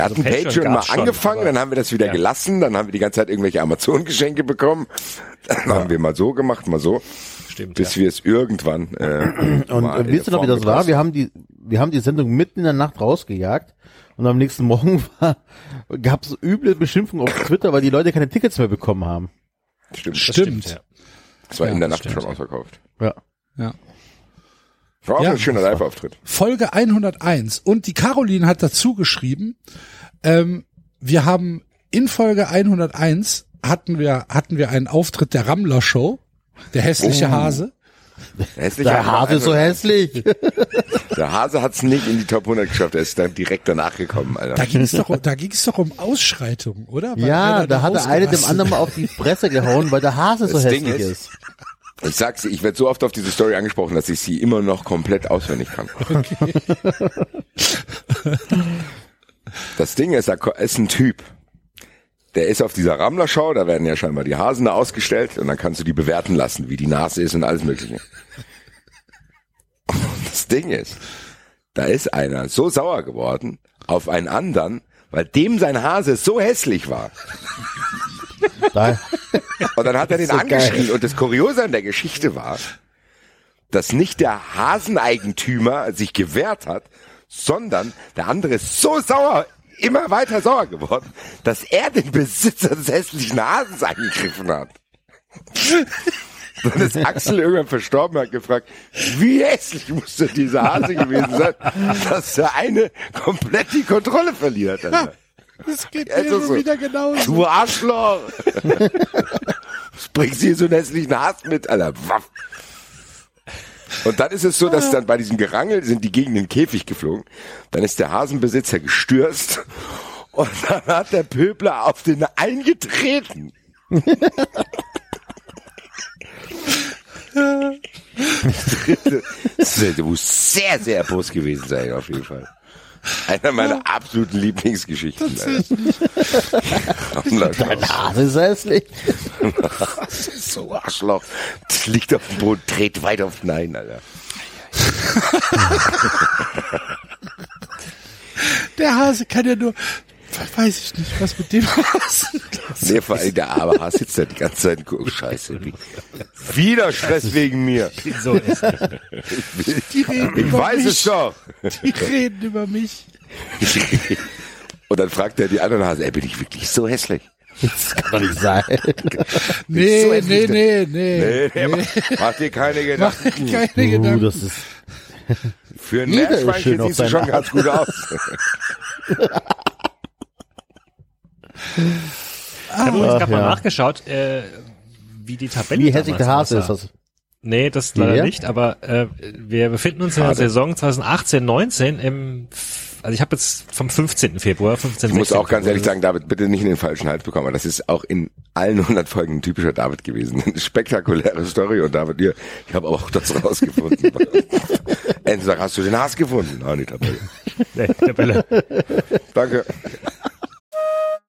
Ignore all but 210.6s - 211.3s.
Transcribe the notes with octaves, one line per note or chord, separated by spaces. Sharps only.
D#5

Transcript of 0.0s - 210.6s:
hatten Also Patreon Patreon, mal gab's schon, angefangen, dann haben wir das wieder Ja. gelassen, dann haben wir die ganze Zeit irgendwelche Amazon-Geschenke bekommen. Dann haben wir mal so gemacht, mal so, Stimmt. bis ja. wir es irgendwann äh, Und mal äh, wisst ihr noch, wie das war? Wir haben die, wir haben die Sendung mitten in der Nacht rausgejagt und am nächsten Morgen war, gab es üble Beschimpfung auf Twitter, weil die Leute keine Tickets mehr bekommen haben. Stimmt. Das Stimmt. ja. Das war in der Nacht stimmt. schon ausverkauft. Ja. Ja. War auch Ja, ein schöner Live-Auftritt. Folge 101. Und die Caroline hat dazu geschrieben, ähm, wir haben in Folge 101 hatten wir, hatten wir einen Auftritt der Rammler Show, der hässliche Oh. Hase. Hässlich Der Hase ist so hässlich. Der Hase hat's nicht in die Top 100 geschafft, er ist dann direkt danach gekommen, Alter. Da ging es doch, da es doch um Ausschreitungen, oder? Weil Ja, da hat der eine dem anderen mal auf die Fresse gehauen, weil der Hase so Das Ding hässlich ist- ist. Ich sag's, dir, ich werde so oft auf diese Story angesprochen, dass ich sie immer noch komplett auswendig kann. Das Ding ist, da ko- ist ein Typ, der ist auf dieser Rammler-Show, da werden ja scheinbar die Hasen da ausgestellt und dann kannst du die bewerten lassen, wie die Nase ist und alles mögliche. Und das Ding ist, da ist einer so sauer geworden auf einen anderen, weil dem sein Hase so hässlich war. Da, Und dann hat er den so angeschrien. Und das Kuriose an der Geschichte war, dass nicht der Haseneigentümer sich gewehrt hat, sondern der andere ist so sauer, immer weiter sauer geworden, dass er den Besitzer des hässlichen Hasens angegriffen hat. Dann ist Axel irgendwann verstorben hat gefragt, wie hässlich muss denn dieser Hase gewesen sein, dass der eine komplett die Kontrolle verliert. Alter. Das geht mir immer so. wieder genauso. Du Arschloch! Was bringst du hier so einen hässlichen Hass mit, Alter? Waff. Und dann ist es so, dass dann bei diesem Gerangel sind die gegen den Käfig geflogen. Dann ist der Hasenbesitzer gestürzt und dann hat der Pöbler auf den eingetreten. Das muss sehr, sehr erbost gewesen sein, auf jeden Fall. Einer meiner absoluten Lieblingsgeschichten. Der Hase ist hässlich. so Arschloch. Das liegt auf dem Boden, dreht weit auf Nein, Alter. Der Hase kann ja nur, weiß ich nicht, was mit dem Hasen. Nee, vor allem der arme Haas sitzt da die ganze Zeit und guckt, scheiße. Wie, wieder Stress wegen mir. So ist es. Die reden Ich über weiß mich. es doch. Die reden über mich. Und dann fragt er die anderen Hase, ey, bin ich wirklich so hässlich? Das kann doch nicht sein. Nee, so nee, nee, nee, Nee, nee, mach, mach dir keine Mach Gedanken. dir keine Uh, Gedanken. das ist, Für ein Meerschweinchen siehst du schon Art. ganz gut aus. Ich habe übrigens gerade mal ja. nachgeschaut, äh, wie die Tabelle wie hässlich der Hase ist. Das, Nee, das Die leider wer? nicht, aber äh, wir befinden uns in der Schade. Saison 2018-19 im f- Also ich habe jetzt vom 15. Februar, 15. Ich muss 16. auch ganz ehrlich Februar. sagen, David, bitte nicht in den falschen Hals bekommen. Das ist auch in allen 100 Folgen ein typischer David gewesen. Eine spektakuläre Story und David, ihr, ich habe auch das rausgefunden. Endlich sagt, hast du den Hass gefunden? Ah, die Tabelle. Nee, Tabelle. Danke.